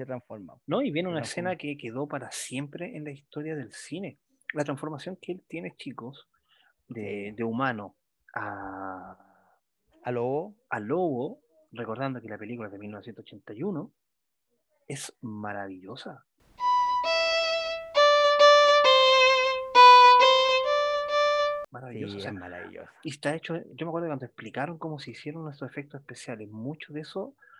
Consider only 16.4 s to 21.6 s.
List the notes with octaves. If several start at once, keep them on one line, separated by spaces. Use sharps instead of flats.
B5
E5
D5
D5
C5
B4
C5
D5
D5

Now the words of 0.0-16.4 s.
transforma. No, y viene una escena que quedó para siempre en la historia del cine. La transformación que él tiene, chicos, de, de humano a, A lobo, a lobo, recordando que la película es de 1981, es maravillosa,